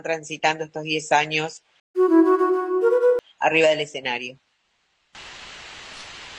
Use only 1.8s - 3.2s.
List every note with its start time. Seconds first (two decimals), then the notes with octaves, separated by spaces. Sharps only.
1.96 F#4
2.10 E4
2.25 F#4
2.39 F#4
2.53 F#4
2.82 A#4
2.91 B4
3.01 B4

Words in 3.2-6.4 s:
arriba del escenario?